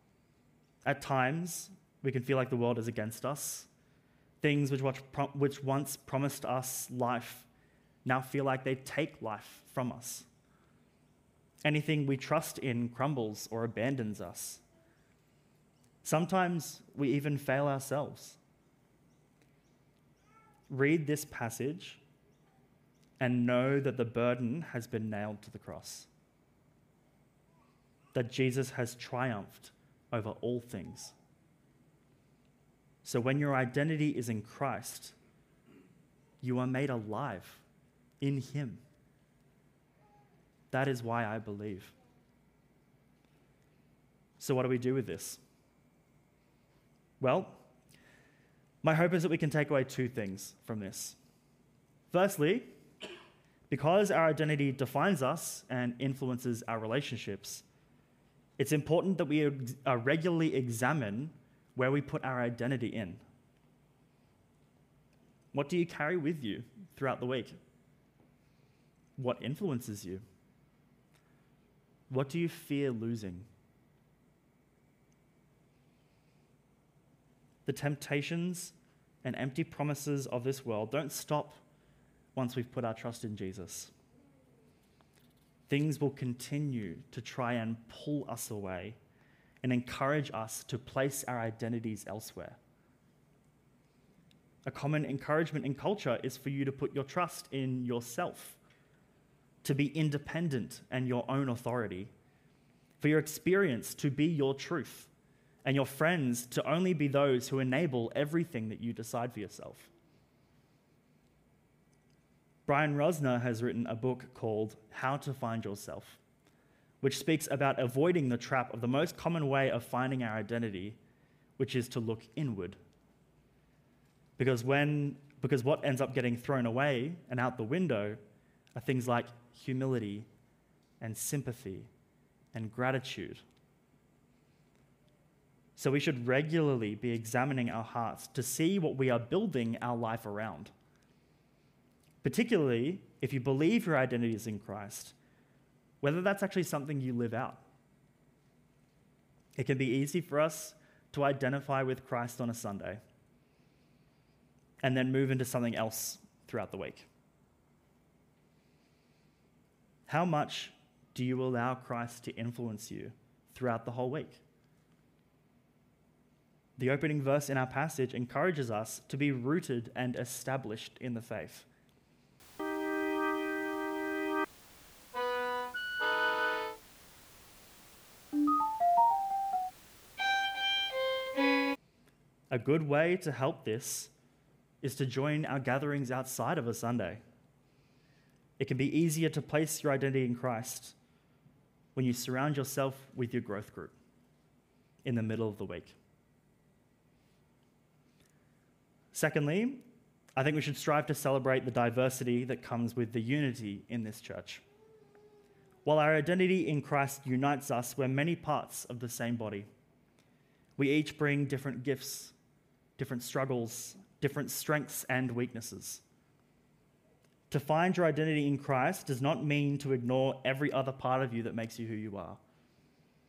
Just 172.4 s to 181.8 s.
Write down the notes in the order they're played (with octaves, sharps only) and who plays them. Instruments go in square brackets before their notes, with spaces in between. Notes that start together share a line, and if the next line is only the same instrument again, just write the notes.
[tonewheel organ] D#4 G4
[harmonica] B3 B4
[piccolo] F#6
[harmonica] D#4 A4 B4
[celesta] D4
D#6
A5
F5
A#5
G5
G5
F#5
[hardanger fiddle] G5
G5
C5
C#4 B4